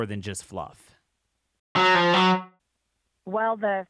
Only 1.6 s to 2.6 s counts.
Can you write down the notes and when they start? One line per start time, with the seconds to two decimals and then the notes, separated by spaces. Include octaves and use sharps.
1.76 F#3
1.95 F3
2.13 F#3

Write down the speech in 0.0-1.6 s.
than just fluff.